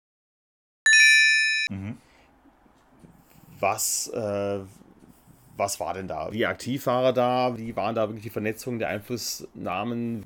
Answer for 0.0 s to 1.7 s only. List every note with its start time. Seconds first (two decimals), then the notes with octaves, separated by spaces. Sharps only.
0.86 A6
0.93 D#7
1.00 D7
1.07 D#7